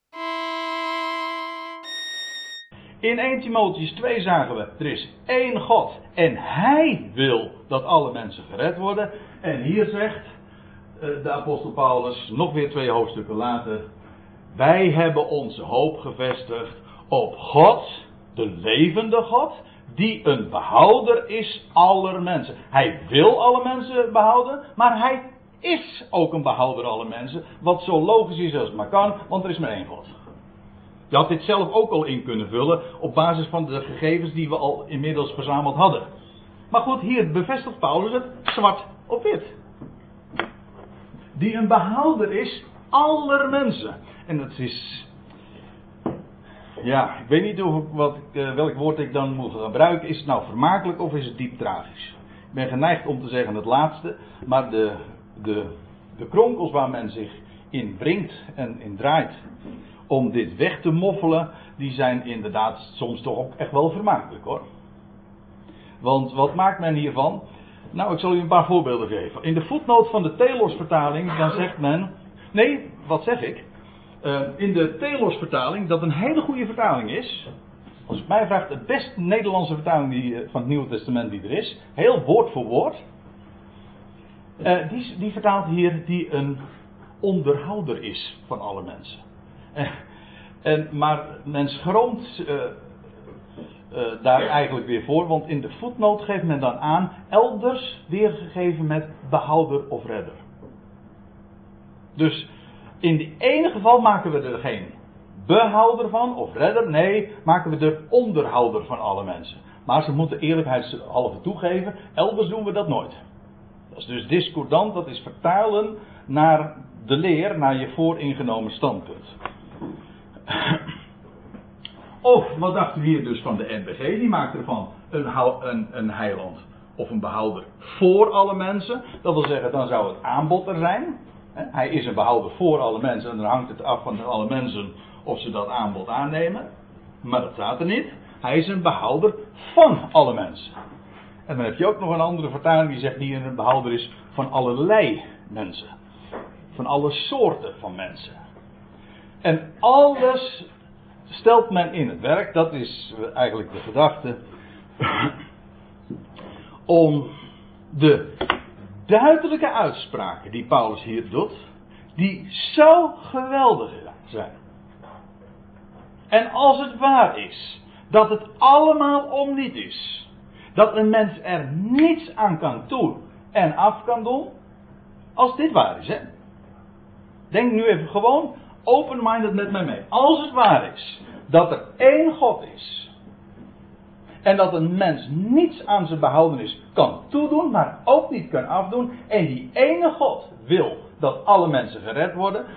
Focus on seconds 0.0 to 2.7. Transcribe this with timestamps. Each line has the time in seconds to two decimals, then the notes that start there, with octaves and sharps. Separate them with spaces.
0.16 E4 C6
1.85 A#6